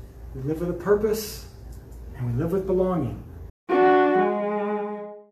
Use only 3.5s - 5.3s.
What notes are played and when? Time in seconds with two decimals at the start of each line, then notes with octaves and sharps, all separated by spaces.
3.69 D4 F#4
4.19 G#3